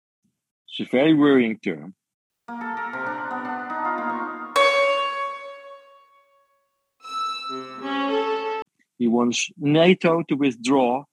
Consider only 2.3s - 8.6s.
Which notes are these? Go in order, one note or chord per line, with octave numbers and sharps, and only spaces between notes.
A#3
A4
A#4
C3
D4
B3
D4
D#4
F4
A#3
C#6
C#5
E6
C3
C#4
A4